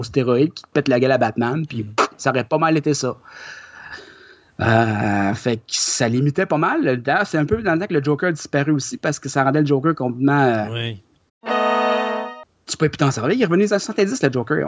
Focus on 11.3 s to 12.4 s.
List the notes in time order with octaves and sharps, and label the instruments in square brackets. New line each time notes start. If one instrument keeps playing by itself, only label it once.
[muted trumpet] A3 [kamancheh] B3 [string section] D#5 A#5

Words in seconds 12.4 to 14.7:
Tu peux plus t'en servir. Il est revenu les 70, le Joker.